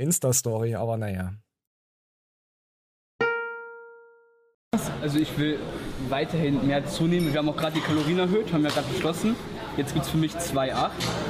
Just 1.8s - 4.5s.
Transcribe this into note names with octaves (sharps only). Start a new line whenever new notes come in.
A#4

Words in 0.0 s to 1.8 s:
Insta-Story, aber naja.